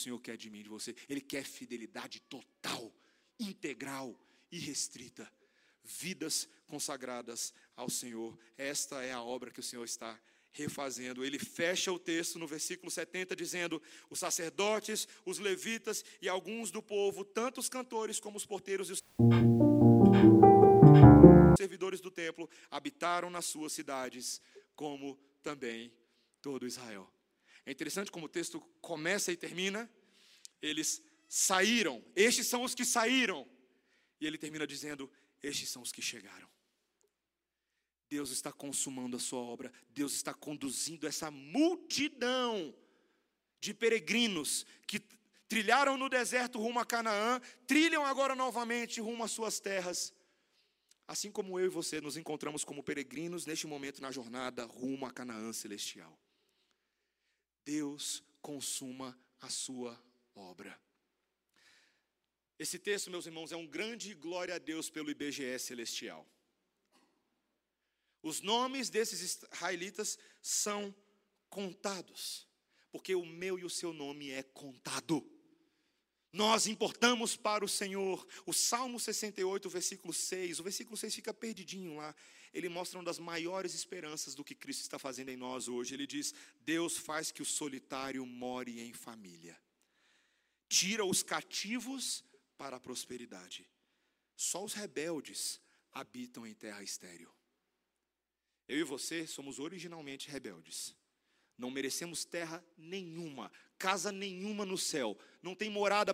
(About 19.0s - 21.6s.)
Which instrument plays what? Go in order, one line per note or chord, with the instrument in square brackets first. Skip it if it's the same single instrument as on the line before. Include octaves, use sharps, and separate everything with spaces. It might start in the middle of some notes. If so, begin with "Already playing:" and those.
[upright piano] A#2
A#2
D4
A#2
G3
A2
G4
G4
D3
D2
F3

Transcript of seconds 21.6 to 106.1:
servidores do templo, habitaram nas suas cidades, como também todo Israel. É interessante como o texto começa e termina. Eles saíram, estes são os que saíram. E ele termina dizendo: Estes são os que chegaram. Deus está consumando a sua obra, Deus está conduzindo essa multidão de peregrinos que trilharam no deserto rumo a Canaã, trilham agora novamente rumo às suas terras. Assim como eu e você nos encontramos como peregrinos neste momento na jornada rumo a Canaã celestial. Deus consuma a sua obra. Esse texto, meus irmãos, é um grande glória a Deus pelo IBGE celestial. Os nomes desses israelitas são contados, porque o meu e o seu nome é contado. Nós importamos para o Senhor. O Salmo 68, versículo 6, o versículo 6 fica perdidinho lá. Ele mostra uma das maiores esperanças do que Cristo está fazendo em nós hoje. Ele diz: Deus faz que o solitário more em família, tira os cativos para a prosperidade. Só os rebeldes habitam em terra estéril. Eu e você somos originalmente rebeldes. Não merecemos terra nenhuma, casa nenhuma no céu. Não tem morada